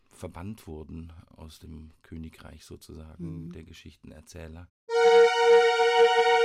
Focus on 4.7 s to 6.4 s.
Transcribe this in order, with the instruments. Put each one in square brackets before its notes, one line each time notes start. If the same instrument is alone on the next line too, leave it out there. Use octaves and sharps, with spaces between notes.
[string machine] A#4 F#5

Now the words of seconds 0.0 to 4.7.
verbannt wurden aus dem Königreich sozusagen, mhm. der Geschichtenerzähler.